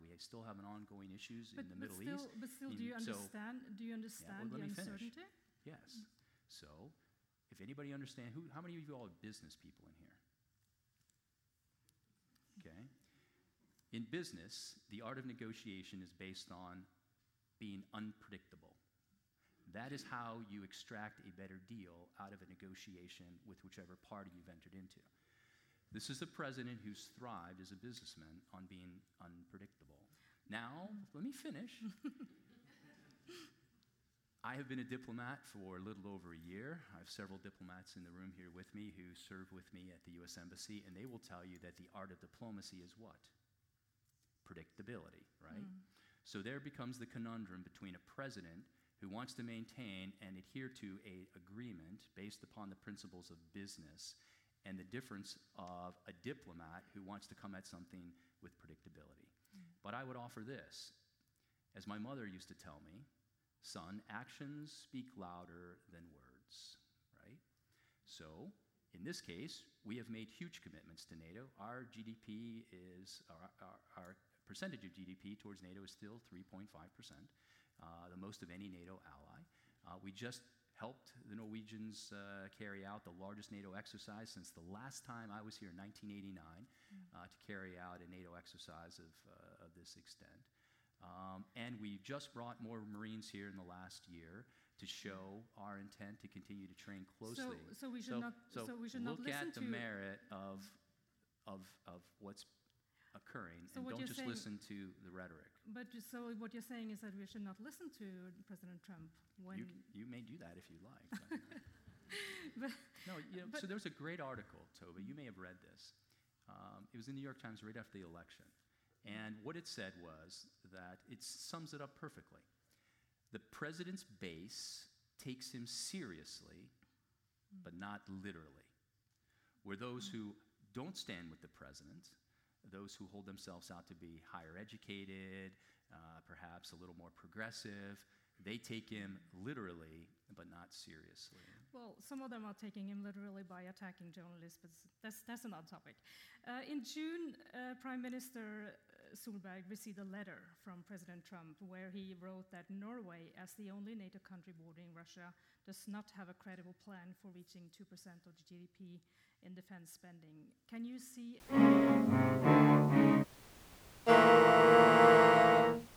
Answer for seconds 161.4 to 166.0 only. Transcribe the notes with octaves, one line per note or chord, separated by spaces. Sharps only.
C3 G#3 A#3 C#4
G#2 C3
D2 D3 D#3
C#3 G#3 D#4
A#2 D#3 E3 A3 A#3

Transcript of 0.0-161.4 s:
we still have an ongoing issues But, in the Middle still, East. but still, In- do you so- understand? do you understand let the me finish. uncertainty? Yes. So, if anybody understands, who, how many of you all are business people in here? Okay. In business, the art of negotiation is based on being unpredictable. That is how you extract a better deal out of a negotiation with whichever party you've entered into. This is a president who's thrived as a businessman on being unpredictable. Now, let me finish. I have been a diplomat for a little over a year. I have several diplomats in the room here with me who serve with me at the U.S. Embassy, and they will tell you that the art of diplomacy is what? Predictability, right? Mm. So there becomes the conundrum between a president who wants to maintain and adhere to a agreement based upon the principles of business and the difference of a diplomat who wants to come at something with predictability. Mm. But I would offer this. As my mother used to tell me, son, actions speak louder than words, right? So, in this case, we have made huge commitments to NATO. Our GDP is, our, our, our percentage of GDP towards NATO is still 3.5%, uh, the most of any NATO ally. Uh, we just helped the Norwegians uh, carry out the largest NATO exercise since the last time I was here in 1989 uh, to carry out a NATO exercise of, uh, of this extent. Um, and we've just brought more Marines here in the last year to show our intent to continue to train closely. so we should not- so we should not look listen at the merit of, of, of what's occurring So and don't just saying- listen to the rhetoric. But so what you're saying is that we should not listen to President Trump when. You, you may do that if you like. but- but, no, you know, but- so there was a great article, Toby. You may have read this. Um, it was in the New York Times right after the election. And what it said was that it sums it up perfectly. The president's base takes him seriously, but not literally. Where those who don't stand with the president, those who hold themselves out to be higher educated, uh, perhaps a little more progressive, they take him literally, but not seriously. well, some of them are taking him literally by attacking journalists, but that's, that's another topic. Uh, in June, uh, Prime Minister uh, Solberg received a letter from President Trump where he wrote that Norway, as the only NATO country bordering Russia, does not have a credible plan for reaching 2% of the GDP in defense spending. Can you see